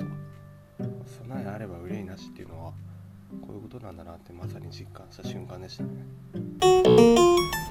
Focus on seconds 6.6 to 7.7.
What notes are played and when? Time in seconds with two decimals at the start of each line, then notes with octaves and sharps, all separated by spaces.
6.62 F#4
6.85 B1
6.98 A#3
7.17 F4
7.37 C#6
7.53 A5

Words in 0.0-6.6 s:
は備えあれば憂いなしっていうのはこういうことなんだなってまさに実感した瞬間でしたね。